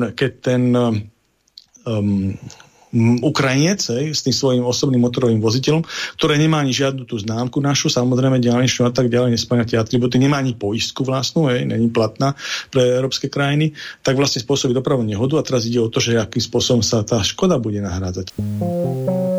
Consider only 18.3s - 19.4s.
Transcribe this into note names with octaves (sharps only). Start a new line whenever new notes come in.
G#2
F3
C3
F#3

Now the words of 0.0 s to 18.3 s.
keď ten um, Ukrajinec hej, s tým svojím osobným motorovým voziteľom, ktoré nemá ani žiadnu tú známku našu, samozrejme diálničnú a tak ďalej, nesplňa tie atributy, nemá ani poistku vlastnú, hej, není platná pre európske krajiny, tak vlastne spôsobí dopravnú nehodu a teraz ide o to, že akým spôsobom sa tá škoda bude nahrádzať.